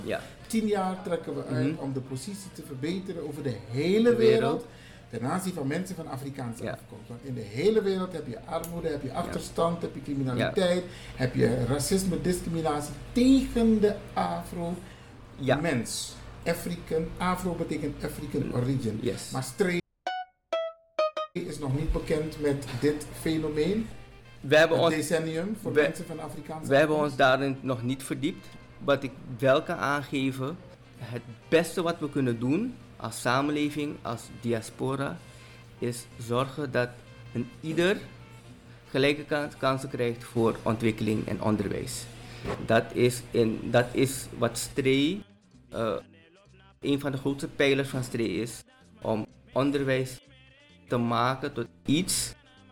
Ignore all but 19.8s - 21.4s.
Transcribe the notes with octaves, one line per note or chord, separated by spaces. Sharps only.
F#5
E5
D#5
D#5